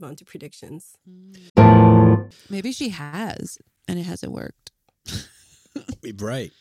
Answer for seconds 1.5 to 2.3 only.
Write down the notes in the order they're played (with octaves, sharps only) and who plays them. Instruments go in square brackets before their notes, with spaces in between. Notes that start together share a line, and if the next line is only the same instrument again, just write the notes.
[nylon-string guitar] E2 A2 F3 E4 A#4 A5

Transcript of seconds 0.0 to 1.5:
on to predictions. Hmm.